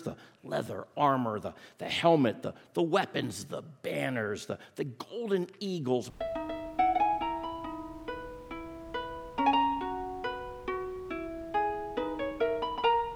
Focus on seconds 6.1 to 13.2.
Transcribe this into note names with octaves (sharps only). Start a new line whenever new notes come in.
E5
D#4
E5
E4 F#5
F#5
G#5
E4 A#5
B5
D#4
B4
E4
B4
C#4 A#5
G#5
A#5
F#4
B4
F#4
E4
G#4
D#4 B4
C#5
A#4 E5
B5
B5
A#4 A#5